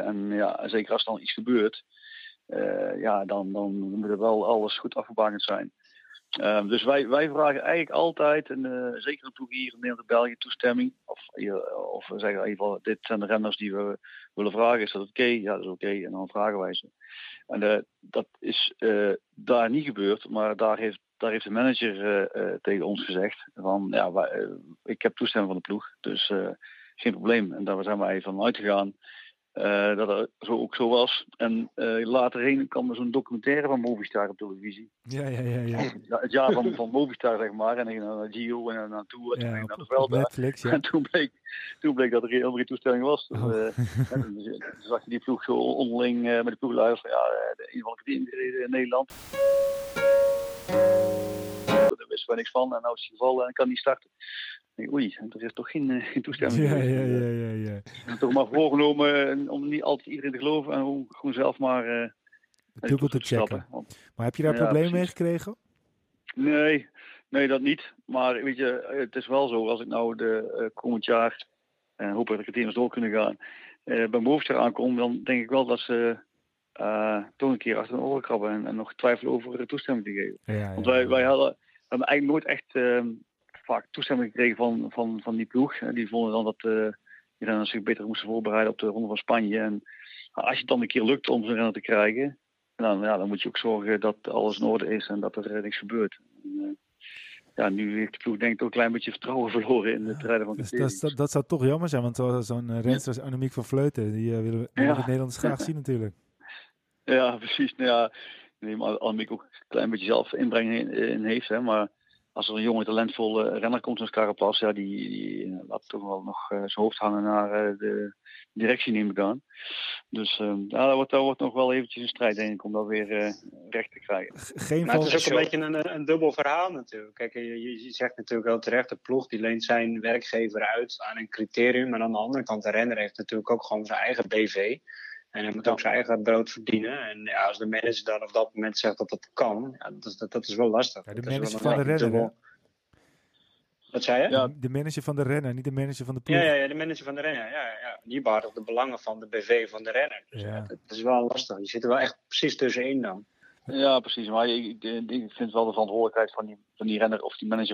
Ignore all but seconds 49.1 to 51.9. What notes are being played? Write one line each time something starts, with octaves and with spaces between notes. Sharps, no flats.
C#5
A#4 C#5
G#2 F#3
F3 G#3 A3 C#4 D#4 G4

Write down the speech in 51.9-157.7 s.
En daar wisten we niks van. En nou is hij gevallen en kan niet starten. Oei, er is toch geen, geen toestemming. Ja, ja, ja, ja, ja. En toch maar voorgenomen om niet altijd iedereen te geloven en gewoon zelf maar dubbel te checken. Maar heb je daar problemen mee gekregen? Nee, nee, dat niet. Maar weet je, het is wel zo, als ik nou de uh, komend jaar, en uh, hoop dat de eens door kunnen gaan, uh, bij Movistar aankom, dan denk ik wel dat ze uh, toch een keer achter de oren krabben en, en, nog twijfelen over de toestemming te geven. Ja, ja, Want wij, wij hadden, hebben eigenlijk nooit echt ehm, vaak toestemming gekregen van, van, van die ploeg. Die vonden dan dat uh, die zich beter moesten voorbereiden op de Ronde van Spanje. En als je het dan een keer lukt om zo'n renner te krijgen, dan, ja, dan moet je ook zorgen dat alles in orde is en dat er niks gebeurt. En, uh, ja, nu heeft de ploeg denk ik ook een klein beetje vertrouwen verloren in het rijden van de dus dat, dat, zou toch jammer zijn, want zo'n uh, renster als Annemiek van Vleuten, die uh, willen we ja. in Nederland graag zien natuurlijk. Ja, precies. Nou ja, neem Annemiek ook een klein beetje zelf inbreng in, in heeft, hè, maar als er een jonge talentvolle renner komt als Carapaz, ja, die, die laat toch wel nog uh, zijn hoofd hangen naar de directie neem ik aan. Dus uh, ja, dat, wordt, dat wordt nog wel eventjes een strijd, denk ik, om dat weer uh, recht te krijgen. Geen maar het is ook een beetje een, een dubbel verhaal natuurlijk. Kijk, je, je zegt natuurlijk wel terecht, de ploeg die leent zijn werkgever uit aan een criterium. Maar aan de andere kant, de renner heeft natuurlijk ook gewoon zijn eigen BV. En hij moet ook zijn eigen brood verdienen. En ja, als de manager dan op dat moment zegt dat dat kan, ja, dat, dat, dat is wel lastig. Ja, de manager van de renner, wat zei je? Ja. De manager van de renner, niet de manager van de ploeg. Ja, ja, ja de manager van de renner. Ja, ja. Die behartigt de belangen van de BV van de renner. Dus ja. dat, is wel lastig. Je zit er wel echt precies tussenin dan. Ja, precies. Maar ik, ik, vind wel de verantwoordelijkheid van die, van die renner of die manager